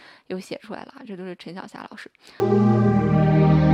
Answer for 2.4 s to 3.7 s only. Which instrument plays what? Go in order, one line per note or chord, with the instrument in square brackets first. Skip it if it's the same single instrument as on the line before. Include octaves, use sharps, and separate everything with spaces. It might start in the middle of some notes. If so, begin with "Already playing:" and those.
Already playing: [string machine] A#2 G#3 G4
D#2 D#3 G3 G4
D#4
C4